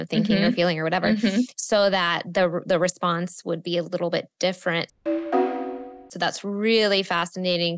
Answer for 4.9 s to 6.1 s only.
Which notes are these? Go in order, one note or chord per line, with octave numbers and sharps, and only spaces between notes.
E4 D5
C4 C#4 F#4 B4 F5 F#5